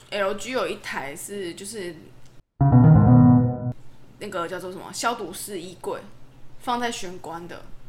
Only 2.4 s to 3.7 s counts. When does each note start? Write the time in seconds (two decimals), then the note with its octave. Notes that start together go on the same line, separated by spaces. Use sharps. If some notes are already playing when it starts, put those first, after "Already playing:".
2.61 C#3
2.72 B2
2.84 D#3
2.95 G#2
3.07 B2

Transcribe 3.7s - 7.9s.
那个叫做什么消毒式衣柜，放在玄关的，